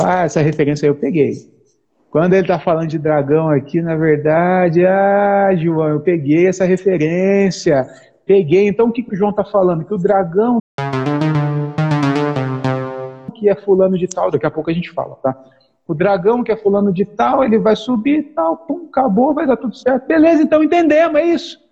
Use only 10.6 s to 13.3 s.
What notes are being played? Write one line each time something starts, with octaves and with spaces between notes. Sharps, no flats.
C#3
C3
D3
D#3
D3
D#3
D3
C#3
D3
C3
C3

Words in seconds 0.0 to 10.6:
fala, ah, essa referência eu peguei. Quando ele está falando de dragão aqui, na verdade, ah, João, eu peguei essa referência. Peguei. Então o que, que o João está falando? Que o dragão